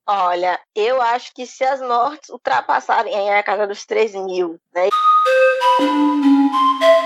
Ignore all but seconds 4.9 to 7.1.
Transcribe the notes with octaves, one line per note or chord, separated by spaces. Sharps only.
D#6
C5
B5
D4
C#4
C6
E5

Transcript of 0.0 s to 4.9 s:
Olha, eu acho que se as mortes ultrapassarem a casa dos 3 mil, né?